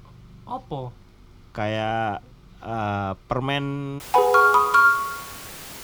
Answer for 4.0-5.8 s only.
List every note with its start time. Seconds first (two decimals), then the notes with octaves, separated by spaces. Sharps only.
4.14 G#4 B4 F#5 G#5 B5
4.34 C#6 F6
4.54 B5 D#6
4.74 C#6 F6